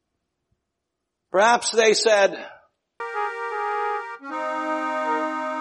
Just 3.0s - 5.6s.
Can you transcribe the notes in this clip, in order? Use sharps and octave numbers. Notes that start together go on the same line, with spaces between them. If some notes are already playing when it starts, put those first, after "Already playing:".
Already playing: G4 A#4
G#4
G#4
C#4
C4 D#4
A#4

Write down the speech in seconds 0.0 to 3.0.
Perhaps they said